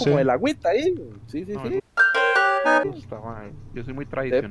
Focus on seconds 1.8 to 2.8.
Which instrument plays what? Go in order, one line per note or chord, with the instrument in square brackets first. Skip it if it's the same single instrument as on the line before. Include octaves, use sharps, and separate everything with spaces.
[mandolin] F6 G6
[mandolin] A#4 C#5 [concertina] C5 G5
[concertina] G4 [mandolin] C#5 F#6
[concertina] B3 D#4 G#5